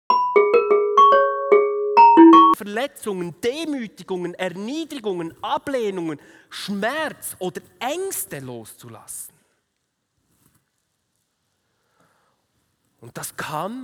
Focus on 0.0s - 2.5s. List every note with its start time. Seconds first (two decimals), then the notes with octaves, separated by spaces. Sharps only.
0.10 B5
0.36 G#4
0.54 A#4
0.71 G#4
0.97 C#6
1.12 C#5
1.52 G#4
1.97 A#5
2.17 E4
2.33 C#6